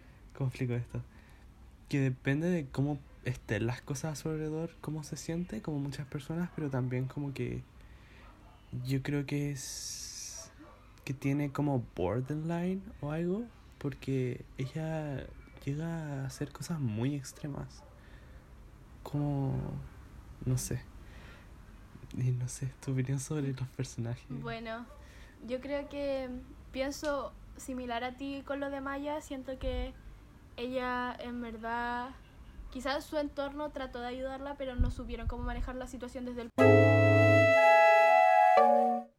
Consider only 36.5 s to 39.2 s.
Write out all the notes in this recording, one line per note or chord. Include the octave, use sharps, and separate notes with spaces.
G#2 C4 C#4 G#4 A4 E5
G#5
F#5
A#3 C#5 D5